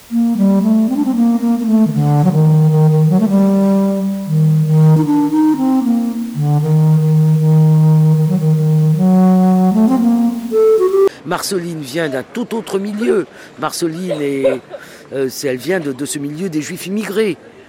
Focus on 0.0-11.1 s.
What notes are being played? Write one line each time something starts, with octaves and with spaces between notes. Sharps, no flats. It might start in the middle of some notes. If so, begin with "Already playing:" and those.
A#3
G3
A3
C4
D4
C4
A#3
A#3
A#3
A3
D#3
D3
F#3
D#3
D#3
D#3
F#3
A3
G3
D#3
D#3
D#4
D4
D#4
C4
A#3
D3
D#3
D#3
D#3
D#3
F#3
D#3
D#3
F#3
A3
C4
A#3
A4
F#4
G4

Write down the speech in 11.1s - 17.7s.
Marceline vient d'un tout autre milieu. Marceline, est, elle vient de, de, ce milieu des juifs immigrés.